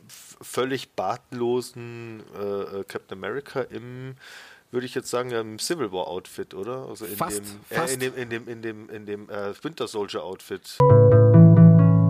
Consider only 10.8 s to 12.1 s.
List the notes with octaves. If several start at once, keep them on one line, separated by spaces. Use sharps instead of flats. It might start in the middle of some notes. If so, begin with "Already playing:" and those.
Already playing: C#3 B4
A2
A2
E3
E3
C#4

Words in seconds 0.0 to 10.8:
völlig bartlosen äh, äh, Captain America im, würde ich jetzt sagen, im Civil War Outfit, oder? Also in fast, dem, fast. Äh, in dem, in dem, in dem, in dem äh, Winter Soldier Outfit.